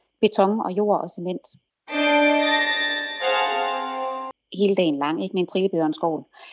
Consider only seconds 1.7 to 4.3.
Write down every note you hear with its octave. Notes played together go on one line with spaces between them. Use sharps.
D4 D#5 A5 G6 C7 D7
A6 A#6
G#4 C5 F5 F#5 A5
C4